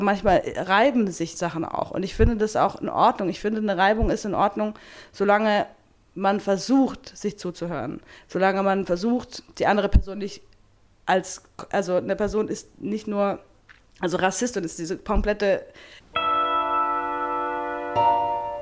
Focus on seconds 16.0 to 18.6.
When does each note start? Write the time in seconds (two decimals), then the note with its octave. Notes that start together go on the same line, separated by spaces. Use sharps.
16.16 D4 F4 B4 E5
17.96 D5 F5 A#5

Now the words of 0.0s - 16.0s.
Manchmal reiben sich Sachen auch. Und ich finde das auch in Ordnung. Ich finde, eine Reibung ist in Ordnung, solange man versucht, sich zuzuhören. Solange man versucht, die andere Person nicht als, also eine Person ist nicht nur, also Rassist und ist diese komplette